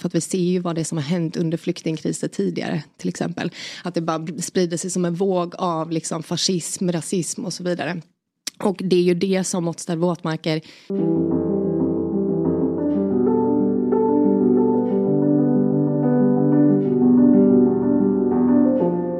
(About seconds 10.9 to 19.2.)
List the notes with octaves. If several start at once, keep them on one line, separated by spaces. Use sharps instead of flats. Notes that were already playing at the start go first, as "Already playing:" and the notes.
Already playing: G3
E3
F2
F2
G3
E3
F2
F2
G3
E3
F2
F2
D4
G3
B2
A4
D4
G3
B2
A4
D4
G3
B2
A4
B3
G3
D3
D4
B3
G3
D3
D4
B3
G3
D3
D4
G3
B2
E2
D4
G3
B2
E2
D4
G3
B2
E2
D4
C4
F3